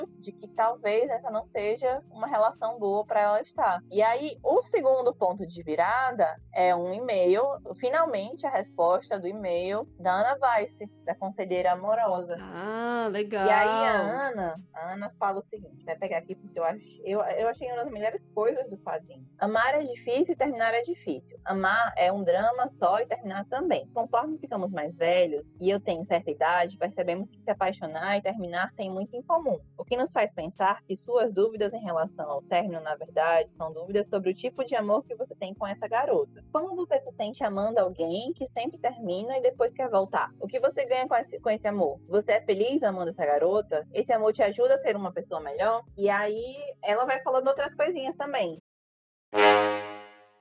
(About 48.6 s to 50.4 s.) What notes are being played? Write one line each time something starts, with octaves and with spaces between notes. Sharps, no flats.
G#2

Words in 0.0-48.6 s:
de que talvez essa não seja uma relação boa para ela estar. E aí, o segundo ponto de virada é um e-mail, finalmente a resposta do e-mail da Ana Weiss, da conselheira amorosa. Ah, legal. E aí a Ana, a Ana fala o seguinte, vai pegar aqui porque eu, acho, eu, eu achei uma das melhores coisas do quadrinho. Amar é difícil e terminar é difícil. Amar é um drama só e terminar também. Conforme ficamos mais velhos e eu tenho certa idade, percebemos que se apaixonar e terminar tem muito em comum o que nos faz pensar que suas dúvidas em relação ao término, na verdade, são dúvidas sobre o tipo de amor que você tem com essa garota. Como você se sente amando alguém que sempre termina e depois quer voltar? O que você ganha com esse, com esse amor? Você é feliz amando essa garota? Esse amor te ajuda a ser uma pessoa melhor? E aí ela vai falando outras coisinhas também.